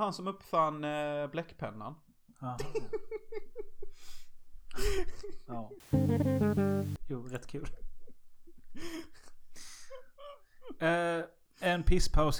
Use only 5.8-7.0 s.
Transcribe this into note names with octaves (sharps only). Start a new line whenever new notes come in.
G2 D3 C4
A#3
D4
C4
G#3
G3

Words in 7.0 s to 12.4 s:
jo, rätt kul. Eh, en pisspaus